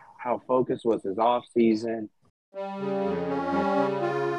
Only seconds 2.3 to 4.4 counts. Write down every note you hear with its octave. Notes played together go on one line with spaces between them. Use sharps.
G3
C#3
F2
C#4
G3
C#3
F4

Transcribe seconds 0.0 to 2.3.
how focused was his off season,